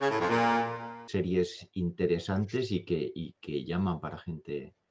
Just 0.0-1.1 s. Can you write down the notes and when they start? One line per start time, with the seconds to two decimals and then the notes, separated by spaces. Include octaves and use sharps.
0.01 C#3
0.10 A2
0.20 F2
0.29 A#2